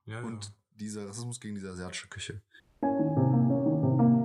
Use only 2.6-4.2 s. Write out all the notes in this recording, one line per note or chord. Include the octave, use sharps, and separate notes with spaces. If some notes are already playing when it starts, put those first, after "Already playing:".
C#4 G#5
D#3
C3
A#3
C#4
D#3
C3
A#3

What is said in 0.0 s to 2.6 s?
Ja, ja. Dieser Rassismus gegen diese asiatische Küche.